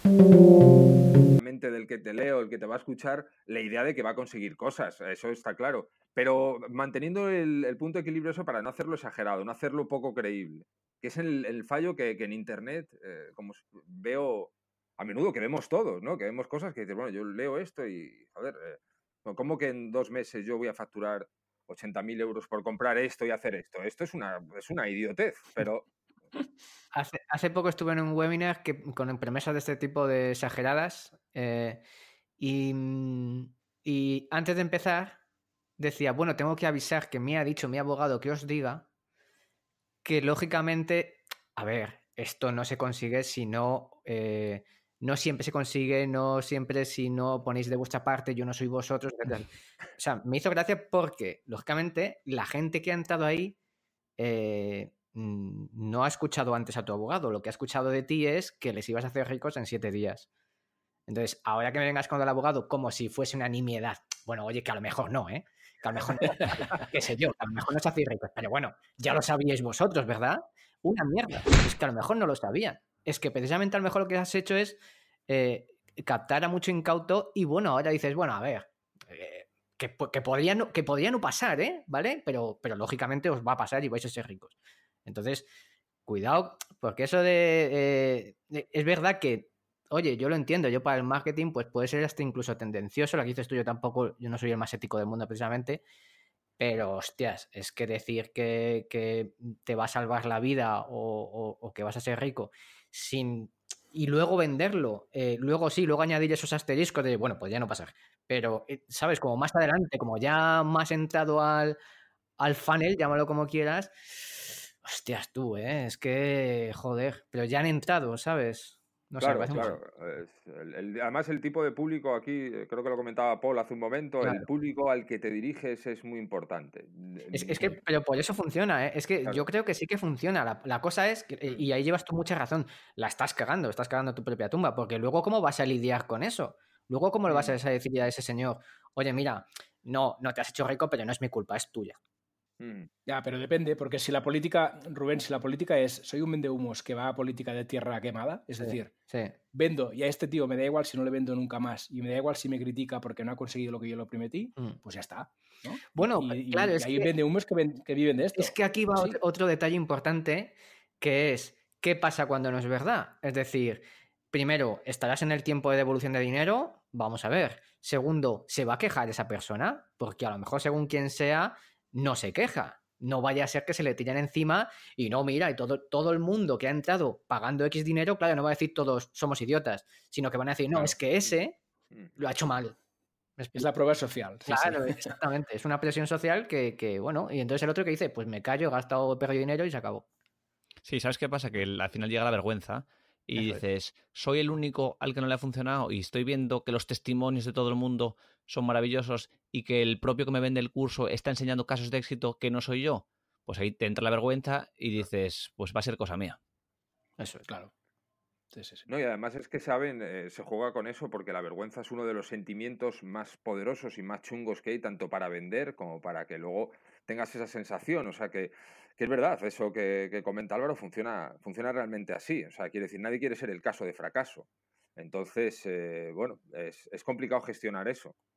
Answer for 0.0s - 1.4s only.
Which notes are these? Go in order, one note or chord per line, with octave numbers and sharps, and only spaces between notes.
G3
F#3
F3
C3
C#3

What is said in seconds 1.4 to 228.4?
mente del que te leo, el que te va a escuchar, la idea de que va a conseguir cosas, eso está claro, pero manteniendo el, punto de equilibrio eso para no hacerlo exagerado, no hacerlo poco creíble, que es el, fallo que, en Internet, eh, como veo a menudo, que vemos todos, ¿no? Que vemos cosas que dices, bueno, yo leo esto y, joder, eh, ¿cómo que en dos meses yo voy a facturar 80.000 euros por comprar esto y hacer esto? Esto es una, es una idiotez, pero Hace, poco estuve en un webinar que, con promesas de este tipo de exageradas eh, y, y, antes de empezar decía, bueno, tengo que avisar que me ha dicho mi abogado que os diga que lógicamente, a ver, esto no se consigue si no... Eh, no siempre se consigue, no siempre si no ponéis de vuestra parte, yo no soy vosotros. O sea, me hizo gracia porque, lógicamente, la gente que ha entrado ahí eh, no ha escuchado antes a tu abogado. Lo que ha escuchado de ti es que les ibas a hacer ricos en siete días. Entonces, ahora que me vengas con el abogado como si fuese una nimiedad. Bueno, oye, que a lo mejor no, ¿eh? Que a lo mejor qué sé yo, que a lo mejor no se hacéis ricos. Pero bueno, ya lo sabíais vosotros, ¿verdad? Una mierda. Es que a lo mejor no lo sabían. Es que precisamente a lo mejor lo que has hecho es eh, captar a mucho incauto y bueno, ahora dices, bueno, a ver, eh, que, que, podría no, que podría no pasar, ¿eh? ¿Vale? Pero, pero lógicamente os va a pasar y vais a ser ricos. Entonces, cuidado, porque eso de, Es verdad que, oye, yo lo entiendo, yo para el marketing, pues puede ser hasta incluso tendencioso, lo que dices tú, yo tampoco, yo no soy el más ético del mundo precisamente, pero hostias, es que decir que, te va a salvar la vida o, que vas a ser rico sin y luego venderlo, eh, luego sí, luego añadir esos asteriscos de, bueno, pues ya no pasar. Pero, eh, ¿sabes? Como más adelante, como ya más entrado al, al funnel, llámalo como quieras, Hostias, tú, ¿eh? Es que, joder, pero ya han entrado, ¿sabes? No claro, claro. además, el tipo de público aquí, eh, creo que lo comentaba Paul hace un momento, el público al que te diriges es muy importante. Es, que, pero por eso funciona, ¿eh? Es que yo creo que sí que funciona. La, cosa es, y ahí llevas tú mucha razón, la estás cagando, estás cagando tu propia tumba, porque luego, ¿cómo vas a lidiar con eso? Luego, ¿cómo le vas a decir a ese señor, oye, mira, no, no te has hecho rico, pero no es mi culpa, es tuya? Mm. Ya, pero depende, porque si la política, Rubén, si la política es soy un vendehumos que va a política de tierra quemada, es decir, vendo y a este tío me da igual si no le vendo nunca más y me da igual si me critica porque no ha conseguido lo que yo lo prometí, mm. pues ya está. Bueno, claro, y hay vendehumos que, que, viven de esto. Es que aquí va otro detalle importante que es ¿qué pasa cuando no es verdad? Es decir, primero, ¿estarás en el tiempo de devolución de dinero? Vamos a ver. Segundo, ¿se va a quejar esa persona? Porque a lo mejor según quien sea, no se queja. No vaya a ser que se le tiren encima y no, mira, y todo, todo el mundo que ha entrado pagando X dinero, claro, no va a decir todos somos idiotas, sino que van a decir, no, es que ese mm. lo ha hecho mal. Es la prueba social. claro, exactamente. Es una presión social que, bueno, y entonces el otro que dice, pues me callo, he gastado, perdido dinero y se acabó. Sí, ¿sabes qué pasa? Que al final llega la vergüenza y dices, soy el único al que no le ha funcionado y estoy viendo que los testimonios de todo el mundo son maravillosos y que el propio que me vende el curso está enseñando casos de éxito que no soy yo, pues ahí te entra la vergüenza y dices, pues va a ser cosa mía. Eso es, claro. No, y además es que saben, eh, se juega con eso porque la vergüenza es uno de los sentimientos más poderosos y más chungos que hay, tanto para vender como para que luego tengas esa sensación. O sea, que, es verdad, eso que, comenta Álvaro funciona, funciona realmente así. O sea, quiere decir, nadie quiere ser el caso de fracaso. Entonces, eh, bueno, es, complicado gestionar eso.